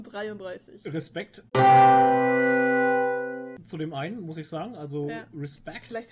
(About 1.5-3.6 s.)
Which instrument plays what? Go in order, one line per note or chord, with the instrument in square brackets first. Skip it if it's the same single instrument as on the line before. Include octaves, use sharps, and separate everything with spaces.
[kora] C3 G4 [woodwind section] C4 B4